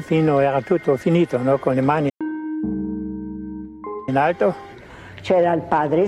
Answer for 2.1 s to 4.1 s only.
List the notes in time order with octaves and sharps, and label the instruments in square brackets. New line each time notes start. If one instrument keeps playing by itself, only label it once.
[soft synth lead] D#4
[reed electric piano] C#2 G3 A3
G#4 C6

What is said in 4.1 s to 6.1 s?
in alto. C'era il padre